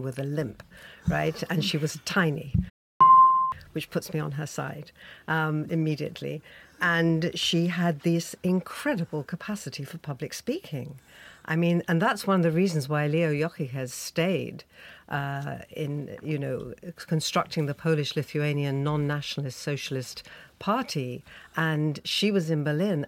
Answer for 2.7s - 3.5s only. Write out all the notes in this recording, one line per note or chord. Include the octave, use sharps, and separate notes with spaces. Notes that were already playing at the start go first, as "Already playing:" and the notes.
C6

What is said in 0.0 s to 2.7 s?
with a limp, right? And she was tiny,